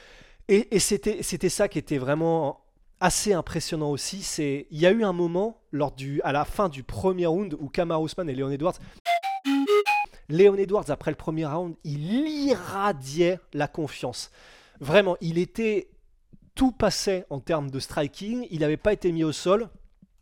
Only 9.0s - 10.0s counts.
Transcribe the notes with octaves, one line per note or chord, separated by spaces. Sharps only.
F5
G5
C#4
G#4
G#5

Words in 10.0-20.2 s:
Léon Edwards après le premier round, il irradiait la confiance. Vraiment, il était tout passait en termes de striking. Il n'avait pas été mis au sol.